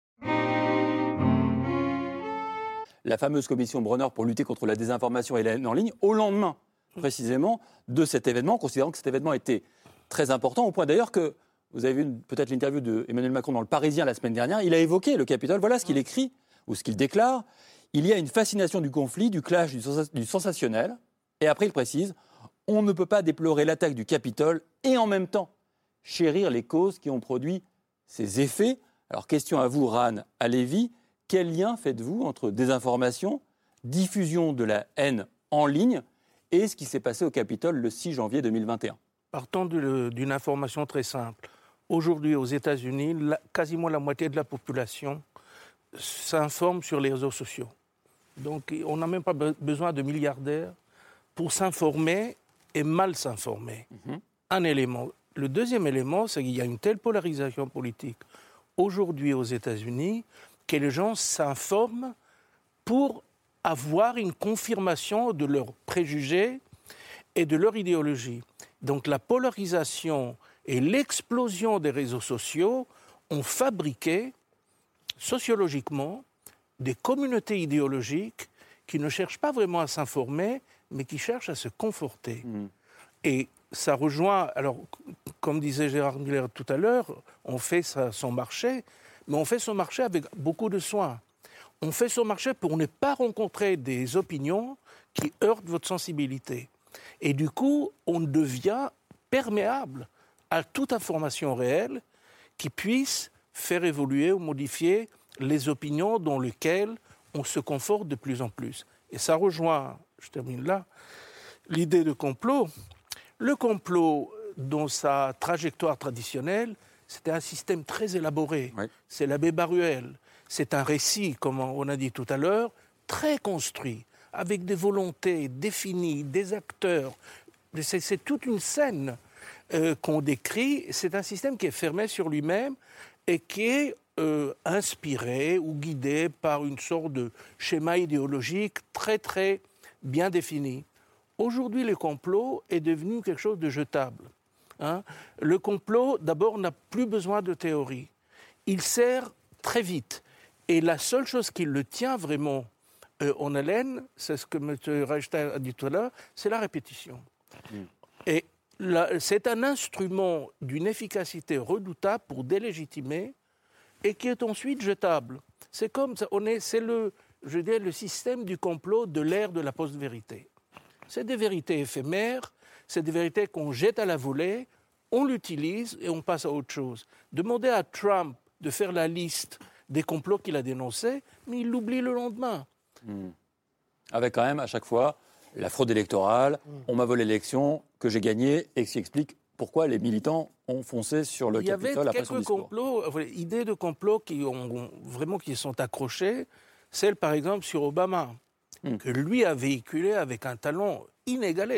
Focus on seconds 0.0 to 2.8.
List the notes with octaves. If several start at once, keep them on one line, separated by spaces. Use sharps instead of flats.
A#2 C4 D4 D#4 G4
F#2 C3 A3
C#4 F4
A4